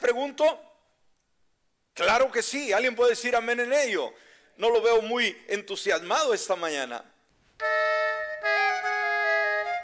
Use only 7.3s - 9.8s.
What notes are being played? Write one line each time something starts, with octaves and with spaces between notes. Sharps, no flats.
A4 D#5
G#4 E5
G5
F#5
G#4 F#5
F5
E5
D#5
F5